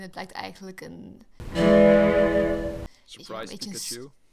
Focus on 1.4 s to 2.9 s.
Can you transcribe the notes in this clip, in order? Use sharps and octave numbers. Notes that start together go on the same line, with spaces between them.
E3 G#3 D5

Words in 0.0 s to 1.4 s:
Het blijkt eigenlijk een...